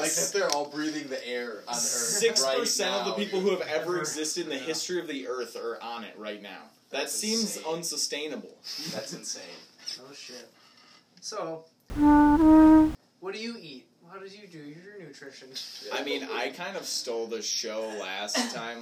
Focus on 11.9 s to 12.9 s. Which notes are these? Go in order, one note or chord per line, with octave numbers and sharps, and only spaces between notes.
D4
E4
D#4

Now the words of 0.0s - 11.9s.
Like that they're all breathing the air on Earth. Six right percent of the people dude. who have ever Ever. existed in the Yeah. history of the Earth are on it right now. That seems insane. unsustainable. That's insane. Oh shit. So,